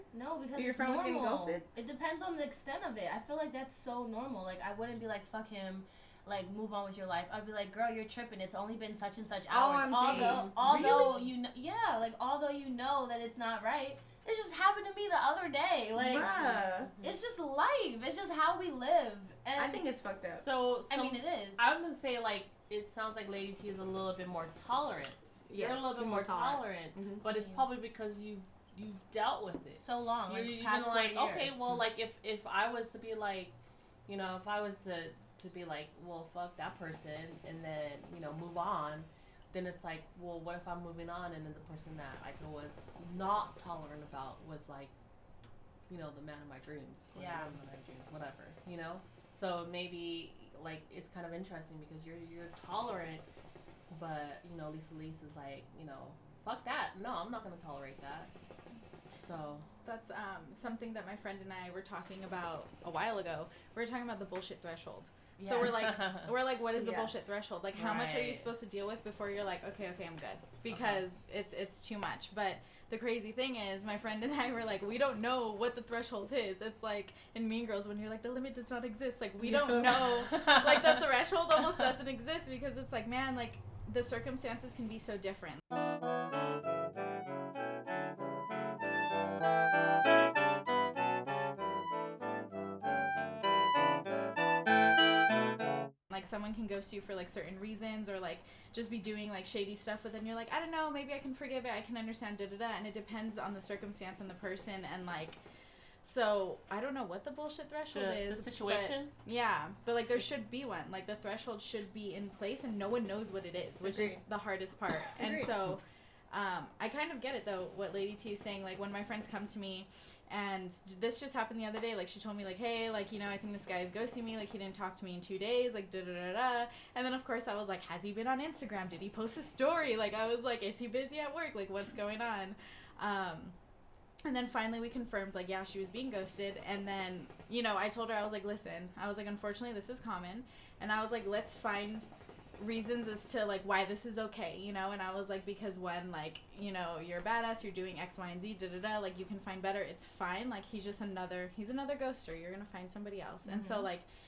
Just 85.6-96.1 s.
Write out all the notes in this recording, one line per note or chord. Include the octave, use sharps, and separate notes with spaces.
E3 B3 D4
E3 B3 E4 C#5
D3 A3 C#4 E4
F#2 C#3 E3 E5
A2 E3 G3 D4 F#5
C#3 F#3 C#4 E4
B2 A3 C#4 E4 G5
D3 F#3 C#4 E4 A5
C#3 E3 G3 C#4 E4 B5
C#3 F#3 A3 E4
A2 E3 G3 D4 A5
G2 E3 G3
E3 A3 E4 G5
E3 G3 D4
B2 A3 C#4 E4
C#3 G3 D4 A5
G2 E3 B3 E4 B5
B2 F#3 C#4 A5
C#3 G3 C#4 A5
F#2 E3 G3 B5
E3 A3 D4
A2 G3 B3 D4 A5
G2 E3 G3 D4 E5
G2 D3 A3 C#4 G5
F#2 D3 A3
F#2 E3 G3 B5
C#3 E3 B3 D4
A2 G3 C#4 E4
E3 B3 D4 A5
A2 E3 A3 G5
E3 A3 E4
B2 A3 E4
C#3 E3 A3 F#5